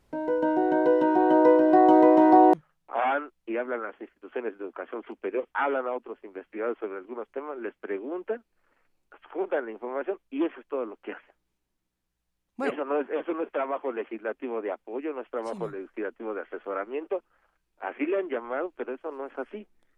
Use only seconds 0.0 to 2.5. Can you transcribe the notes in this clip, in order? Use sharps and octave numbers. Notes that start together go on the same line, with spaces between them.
D#4
B4
D#4
F#4
D#4
B4
D#4
F#4
D#4
B4
D#4
F#4
D#4
B4
D#4
F#4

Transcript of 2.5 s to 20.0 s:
van y hablan a las instituciones de educación superior, hablan a otros investigadores sobre algunos temas, les preguntan, juntan la información y eso es todo lo que hacen. Eso no es eso no es trabajo legislativo de apoyo, no es trabajo legislativo de asesoramiento, así le han llamado, pero eso no es así.